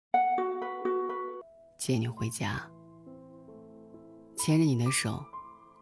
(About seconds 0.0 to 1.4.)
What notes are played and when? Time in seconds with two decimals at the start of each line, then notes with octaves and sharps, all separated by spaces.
0.14 F#5
0.38 F#4
0.62 B4
0.85 F#4
1.09 B4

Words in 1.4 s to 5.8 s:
接你回家，牵着你的手，